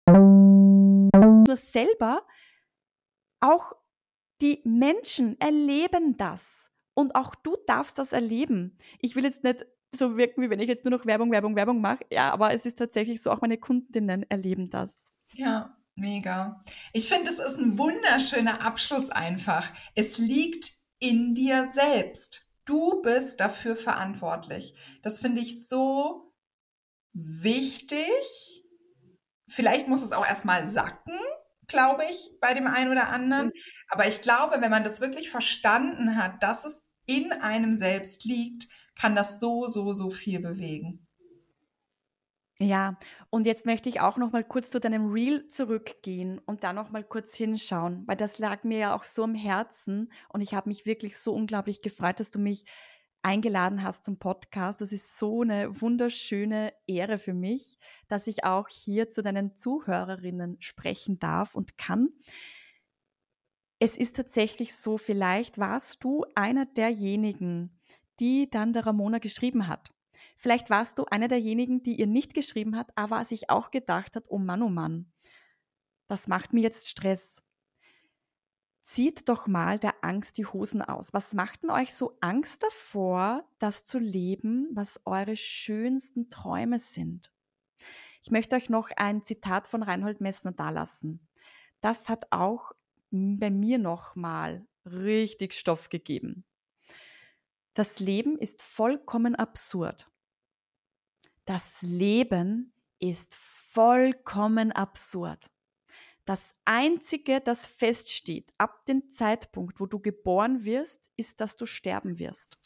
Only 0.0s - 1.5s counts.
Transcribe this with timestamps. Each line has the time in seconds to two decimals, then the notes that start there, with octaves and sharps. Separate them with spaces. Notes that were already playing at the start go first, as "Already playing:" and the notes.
0.08 F3
0.14 G3
1.14 G3
1.22 A3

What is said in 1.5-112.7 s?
nur selber, auch die Menschen erleben das. Und auch du darfst das erleben. Ich will jetzt nicht so wirken, wie wenn ich jetzt nur noch Werbung, Werbung, Werbung mache. Ja, aber es ist tatsächlich so, auch meine Kundinnen erleben das. Ja, mega. Ich finde, es ist ein wunderschöner Abschluss einfach. Es liegt in dir selbst. Du bist dafür verantwortlich. Das finde ich so wichtig. Vielleicht muss es auch erstmal sacken, glaube ich, bei dem einen oder anderen. Mhm. Aber ich glaube, wenn man das wirklich verstanden hat, dass es in einem selbst liegt, kann das so, so, so viel bewegen. Ja, und jetzt möchte ich auch noch mal kurz zu deinem Reel zurückgehen und da noch mal kurz hinschauen, weil das lag mir ja auch so am Herzen und ich habe mich wirklich so unglaublich gefreut, dass du mich eingeladen hast zum Podcast. Das ist so eine wunderschöne Ehre für mich, dass ich auch hier zu deinen Zuhörerinnen sprechen darf und kann. Es ist tatsächlich so, vielleicht warst du einer derjenigen, die dann der Ramona geschrieben hat Vielleicht warst du einer derjenigen, die ihr nicht geschrieben hat, aber sich auch gedacht hat, oh Mann, oh Mann, das macht mir jetzt Stress. Zieht doch mal der Angst die Hosen aus. Was macht denn euch so Angst davor, das zu leben, was eure schönsten Träume sind? Ich möchte euch noch ein Zitat von Reinhold Messner dalassen. Das hat auch bei mir nochmal richtig Stoff gegeben. Das Leben ist vollkommen absurd. Das Leben ist vollkommen absurd. Das Einzige, das feststeht ab dem Zeitpunkt, wo du geboren wirst, ist, dass du sterben wirst.